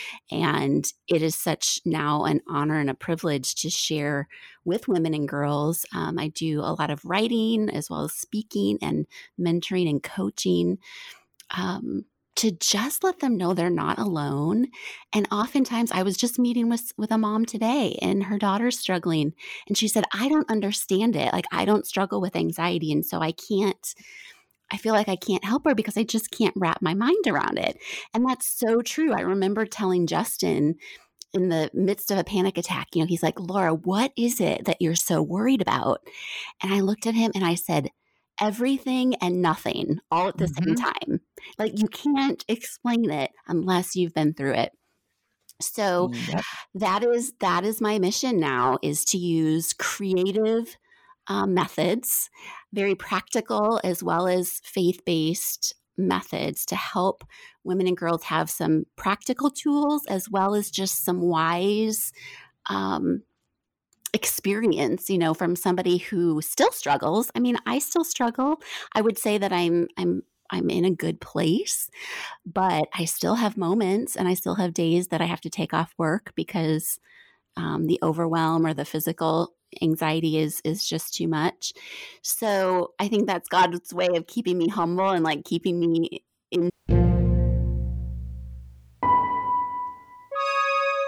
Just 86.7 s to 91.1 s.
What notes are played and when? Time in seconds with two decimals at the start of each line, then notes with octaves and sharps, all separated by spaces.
86.89 C2 A#2 F3
89.03 B5
90.31 C#5 D#6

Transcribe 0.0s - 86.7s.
And it is such now an honor and a privilege to share with women and girls. Um, I do a lot of writing as well as speaking and mentoring and coaching. Um, to just let them know they're not alone. And oftentimes I was just meeting with with a mom today and her daughter's struggling and she said I don't understand it. Like I don't struggle with anxiety and so I can't I feel like I can't help her because I just can't wrap my mind around it. And that's so true. I remember telling Justin in the midst of a panic attack, you know, he's like, Laura, what is it that you're so worried about? And I looked at him and I said, everything and nothing all at the mm-hmm. same time. Like you can't explain it unless you've been through it. So yep. that is that is my mission now is to use creative um, methods, very practical as well as faith based methods to help women and girls have some practical tools as well as just some wise um, experience you know from somebody who still struggles. I mean i still struggle. I would say that i'm i'm i'm in a good place but i still have moments and i still have days that i have to take off work because um, the overwhelm or the physical anxiety is is just too much. So i think that's god's way of keeping me humble and like keeping me in